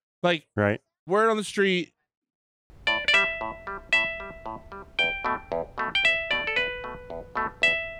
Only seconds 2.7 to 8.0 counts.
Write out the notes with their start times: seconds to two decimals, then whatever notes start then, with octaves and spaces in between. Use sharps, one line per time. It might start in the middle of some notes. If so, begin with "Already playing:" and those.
2.87 A2 D5
3.08 D5
3.14 G3 E5
3.41 A2
3.67 G3
3.93 A2 E5
4.20 G3
4.46 A2
4.72 G3
4.99 E2 G5
5.24 B2 A3
5.52 E2
5.78 B2 A3
5.95 G5
6.04 E2 E5
6.31 B2 A3 D5
6.47 A4
6.56 E2 B4
6.84 B2 A3
7.10 E2
7.35 B2 A3
7.62 E2 E5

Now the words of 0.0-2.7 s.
like right. word on the street.